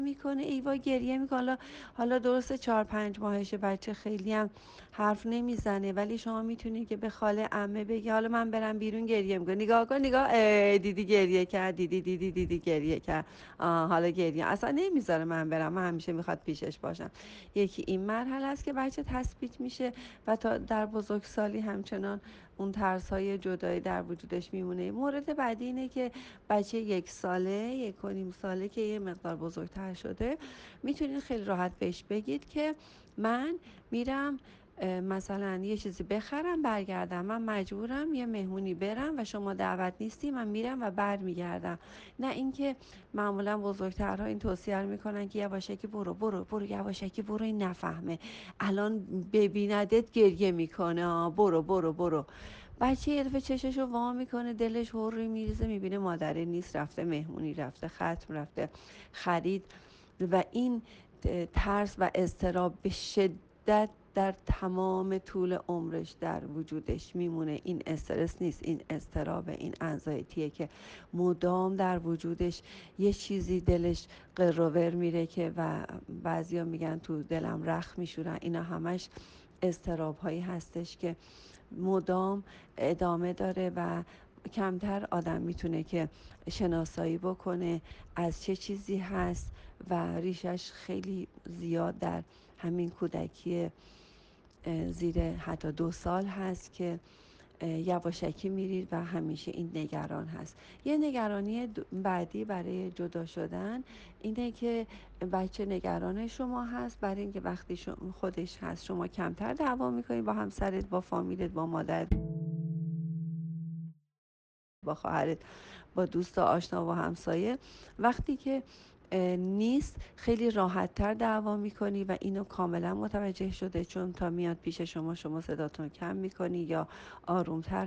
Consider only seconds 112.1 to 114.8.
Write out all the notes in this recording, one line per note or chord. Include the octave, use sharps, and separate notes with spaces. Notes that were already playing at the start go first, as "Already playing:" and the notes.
D3 E3